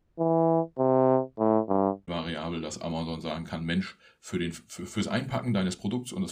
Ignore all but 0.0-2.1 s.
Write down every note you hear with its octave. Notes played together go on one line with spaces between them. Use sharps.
E3
C3
A2
G2